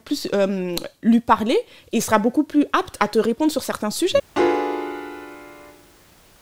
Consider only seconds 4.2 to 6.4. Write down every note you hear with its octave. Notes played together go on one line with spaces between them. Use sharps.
D4 F4 F#4 G#4 A4 B4